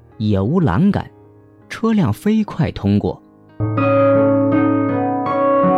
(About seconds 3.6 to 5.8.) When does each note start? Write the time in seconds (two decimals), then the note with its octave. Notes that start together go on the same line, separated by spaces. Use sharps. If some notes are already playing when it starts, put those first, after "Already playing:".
Already playing: A2 D#4
3.77 C#4 D#6
4.14 A3
4.52 D#4
4.89 B3
5.26 C#4 C#6
5.63 F#3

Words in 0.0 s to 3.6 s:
也无栏杆，车辆飞快通过。